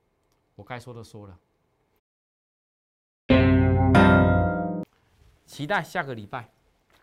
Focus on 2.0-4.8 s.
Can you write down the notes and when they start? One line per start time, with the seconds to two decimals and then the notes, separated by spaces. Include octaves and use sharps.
3.30 A#1 F#2 C3 C4
3.95 G2 F3 D#4 F5